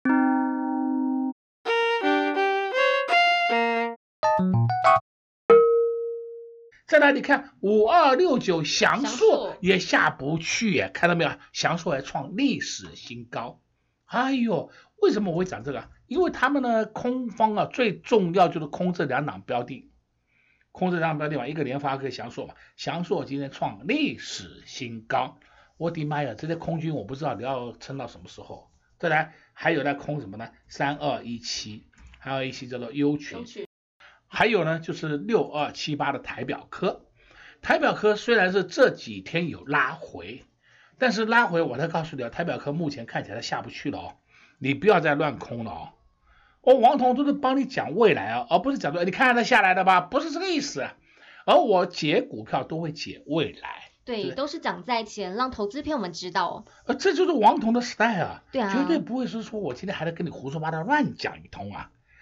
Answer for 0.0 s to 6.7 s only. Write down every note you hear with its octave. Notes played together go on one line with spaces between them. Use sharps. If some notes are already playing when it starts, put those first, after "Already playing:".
C4 D#4
A#4
D4 G4
G4
C5 C#5
F5
A#3
D#5 A5
F#3
A#2
F#5
E5 F#5 G5 C#6 D#6
A#4